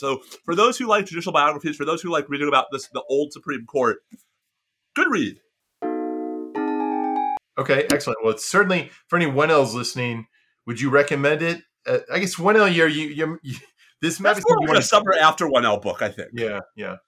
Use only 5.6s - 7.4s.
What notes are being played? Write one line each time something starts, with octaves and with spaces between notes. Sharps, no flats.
B3 D#4 F#4 A4 F5
C4 D#4 G#4 A5
A5
G#5
G5
G5
G#5